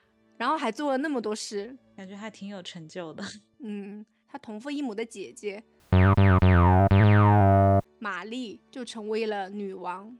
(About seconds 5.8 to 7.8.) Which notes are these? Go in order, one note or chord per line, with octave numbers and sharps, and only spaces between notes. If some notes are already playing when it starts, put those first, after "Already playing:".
F#2
G2
G2
F#2
F#2
F2
F#2
G2
G2
A2
G#2
G2